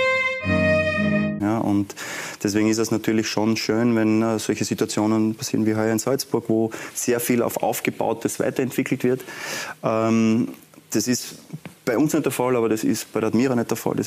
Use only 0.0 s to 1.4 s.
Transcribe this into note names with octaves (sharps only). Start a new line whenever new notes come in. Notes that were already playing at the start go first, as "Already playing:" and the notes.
Already playing: C5
F#2 D#3 A#3 D#5
F2 D#3 G#3